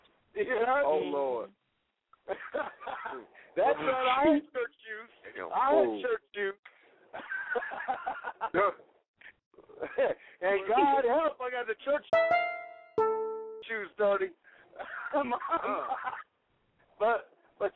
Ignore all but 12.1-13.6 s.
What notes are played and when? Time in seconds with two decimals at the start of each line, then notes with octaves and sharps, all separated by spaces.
12.13 E5
12.31 F5
12.98 A4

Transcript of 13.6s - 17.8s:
shoes dirty. But but